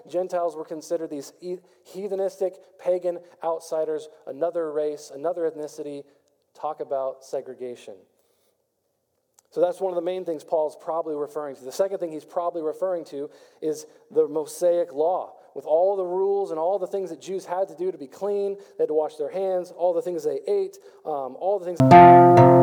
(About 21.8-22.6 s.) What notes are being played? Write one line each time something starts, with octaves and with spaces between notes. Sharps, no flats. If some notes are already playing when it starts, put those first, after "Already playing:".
Already playing: C3
F3
C3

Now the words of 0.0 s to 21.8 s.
Gentiles were considered these heathenistic, pagan outsiders, another race, another ethnicity, talk about segregation. So that's one of the main things Paul's probably referring to. The second thing he's probably referring to is the Mosaic law with all the rules and all the things that Jews had to do to be clean. They had to wash their hands, all the things they ate, um, all the things